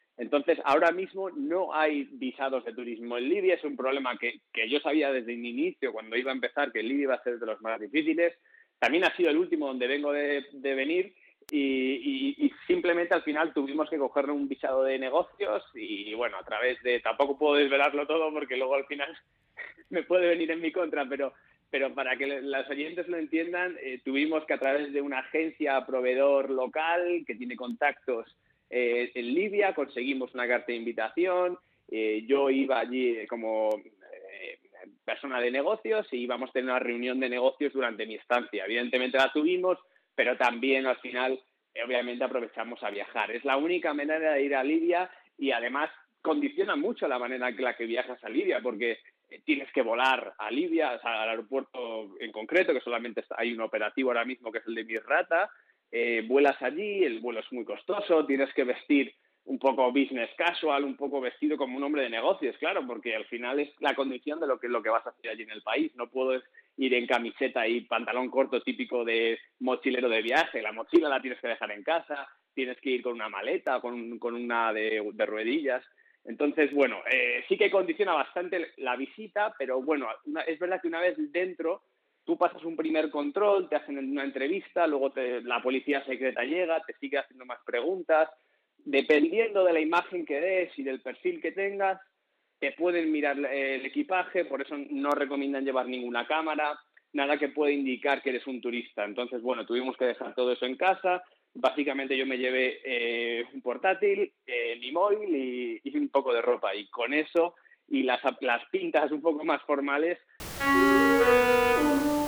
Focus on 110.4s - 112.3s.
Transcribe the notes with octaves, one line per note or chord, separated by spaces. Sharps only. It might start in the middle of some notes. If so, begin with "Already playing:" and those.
C#4
F#4
G4
A#4
B3 A#4
B4
A#4
D4
C#4
D4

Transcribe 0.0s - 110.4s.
Entonces, ahora mismo no hay visados de turismo en Libia, es un problema que, que yo sabía desde el inicio, cuando iba a empezar, que Libia iba a ser de los más difíciles. También ha sido el último donde vengo de venir, y, y, y, simplemente al final tuvimos que coger un visado de negocios y bueno, a través de, tampoco puedo desvelarlo todo porque luego al final me puede venir en mi contra, pero, pero para que las oyentes lo entiendan, eh, tuvimos que a través de una agencia proveedor local que tiene contactos eh, en Libia, conseguimos una carta de invitación, eh, yo iba allí como persona de negocios y íbamos a tener una reunión de negocios durante mi estancia. Evidentemente la tuvimos, pero también al final, eh, obviamente, aprovechamos a viajar. Es la única manera de ir a Libia y además condiciona mucho la manera en la que viajas a Libia, porque eh, tienes que volar a Libia, al aeropuerto en concreto, que solamente hay un operativo ahora mismo que es el de Misrata, eh, vuelas allí, el vuelo es muy costoso, tienes que vestir un poco business casual, un poco vestido como un hombre de negocios, claro, porque al final es la condición de lo que, lo que vas a hacer allí en el país. No puedo ir en camiseta y pantalón corto típico de mochilero de viaje. La mochila la tienes que dejar en casa, tienes que ir con una maleta o con, con una de, ruedillas. Entonces, bueno, eh, sí que condiciona bastante la visita, pero bueno, es verdad que una vez dentro, tú pasas un primer control, te hacen una entrevista, luego la policía secreta llega, te sigue haciendo más preguntas. Dependiendo de la imagen que des y del perfil que tengas, te pueden mirar el equipaje, por eso no recomiendan llevar ninguna cámara, nada que pueda indicar que eres un turista. Entonces, bueno, tuvimos que dejar todo eso en casa. Básicamente yo me llevé eh, un portátil, eh, mi móvil y, y, un poco de ropa. Y con eso y las, las pintas un poco más formales